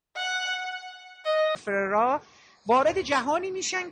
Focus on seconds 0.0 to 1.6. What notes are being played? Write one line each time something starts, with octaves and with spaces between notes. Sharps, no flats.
F#5
D#5